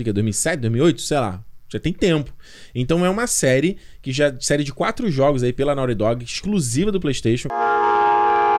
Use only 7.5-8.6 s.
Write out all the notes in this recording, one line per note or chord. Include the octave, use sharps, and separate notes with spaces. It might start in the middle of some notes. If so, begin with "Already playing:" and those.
Already playing: A#3 F4 G#4
A#4
A#4
G5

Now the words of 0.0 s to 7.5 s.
Que é 2007, 2008? Sei lá. Já tem tempo. Então é uma série que já. Série de quatro jogos aí pela Naughty Dog, exclusiva do PlayStation.